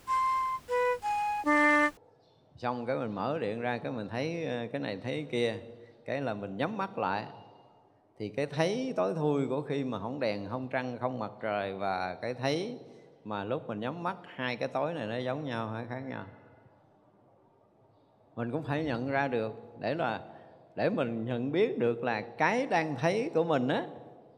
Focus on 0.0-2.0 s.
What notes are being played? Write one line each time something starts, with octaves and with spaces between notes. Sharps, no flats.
C6
B4
G#5
D4